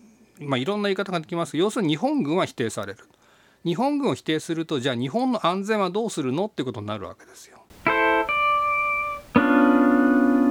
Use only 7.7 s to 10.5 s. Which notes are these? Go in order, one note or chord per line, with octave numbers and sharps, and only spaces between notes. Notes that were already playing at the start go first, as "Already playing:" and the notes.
E4 A4 C5
D5
B3 C#4 D4 F4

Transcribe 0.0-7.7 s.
まあ、いろんな言い方ができます要するに日本軍は否定される。日本軍を否定するとじゃあ日本の安全はどうするのってことになるわけですよ。